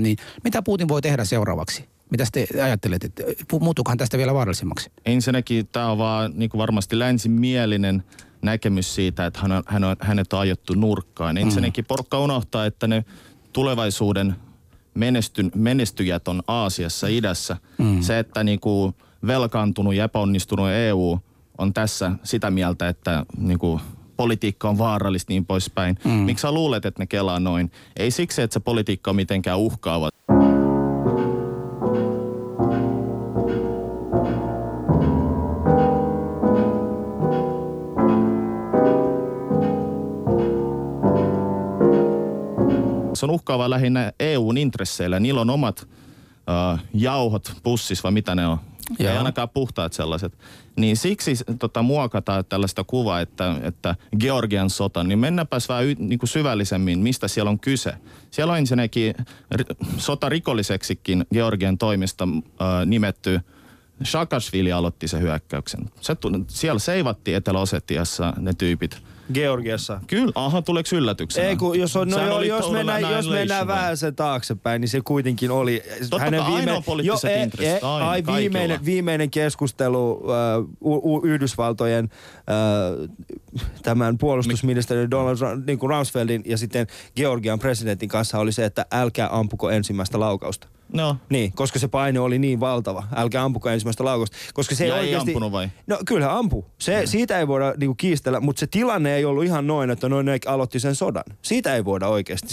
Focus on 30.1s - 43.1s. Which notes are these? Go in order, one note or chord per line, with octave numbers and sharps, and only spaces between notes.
C#2 C#3 F3 G#3 C#4
B2 F#3 A#3
A2 F#3 B3
C2 A#2 G3
B1 A2 F#3 A#3
B1 A#2 F3
E1 D2 C3 E3
D#3 G#3 B3 D4
A2 F3 G#3 B3 D4
D#3 F#3 B3
A1 A2 F3
C#3 F#3 B3 D#4 G4
F#2 D#3 G#3 B3
C#2 C#3 F3 A#3
G2 D3 F#3 B3 E4
D#3 G#3 C#4 F4 A#4
C2 A#2 F3 G#3 C#4